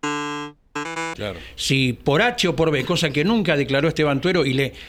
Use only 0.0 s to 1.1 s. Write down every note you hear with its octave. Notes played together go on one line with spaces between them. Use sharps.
D3
D3
E3
E3